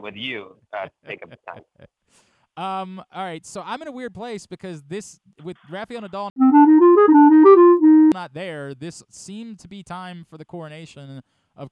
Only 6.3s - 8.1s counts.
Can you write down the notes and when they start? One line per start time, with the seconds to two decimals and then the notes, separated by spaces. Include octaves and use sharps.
6.38 C4
6.52 D4
6.66 D#4
6.80 F4
6.96 G#4
7.08 D#4
7.13 D4
7.30 D#4
7.45 G4
7.56 F4
7.81 D#4